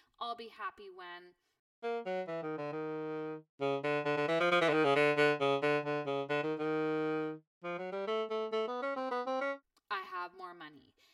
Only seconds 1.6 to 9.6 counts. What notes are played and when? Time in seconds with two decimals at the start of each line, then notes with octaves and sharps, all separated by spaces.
1.83 A#3
2.06 F#3
2.28 E3
2.43 D#3
2.58 D3
2.72 D#3
3.61 C#3
3.84 D3
4.06 D3
4.17 D3
4.28 E3
4.40 F3
4.51 F3
4.61 E3
4.69 D3
4.73 D#3
4.84 C#3
4.96 D3
5.18 D3
5.40 C#3
5.63 D3
5.85 D3
6.06 C#3
6.29 D3
6.44 D#3
6.59 D#3
7.64 F3
7.78 F#3
7.93 G3
8.08 A3
8.31 A3
8.52 A3
8.68 B3
8.82 C#4
8.96 C4
9.11 B3
9.27 C4
9.41 C#4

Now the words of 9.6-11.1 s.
I have more money.